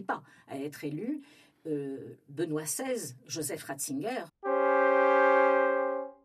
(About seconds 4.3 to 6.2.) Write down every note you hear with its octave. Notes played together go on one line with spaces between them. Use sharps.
C#4 G4 C5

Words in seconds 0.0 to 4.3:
pas à être élu, euh, Benoît XVI, Joseph Ratzinger